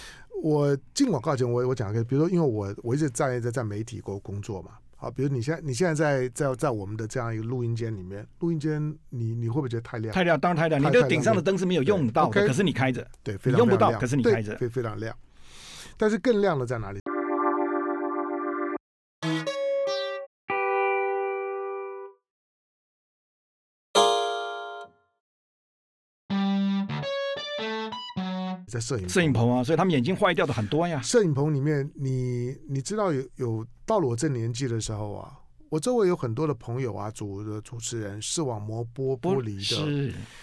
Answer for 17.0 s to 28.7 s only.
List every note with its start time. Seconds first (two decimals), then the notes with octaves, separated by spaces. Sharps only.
17.06 D4 F4 G4
19.22 D#3
19.47 C#5
19.87 G4
20.50 G4 B4
23.95 F4 G#4 A#4 D5
26.31 G3
26.90 D2
27.03 C#5
27.37 D5
27.59 A3
27.92 B5
28.17 F#3